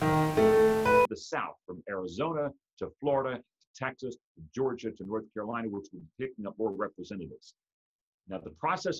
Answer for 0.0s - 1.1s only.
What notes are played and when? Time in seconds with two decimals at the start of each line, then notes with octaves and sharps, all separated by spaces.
0.02 D#3
0.37 A3
0.85 B4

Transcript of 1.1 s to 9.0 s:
the South, from Arizona to Florida to Texas to Georgia to North Carolina, which will be picking up more representatives. Now, the process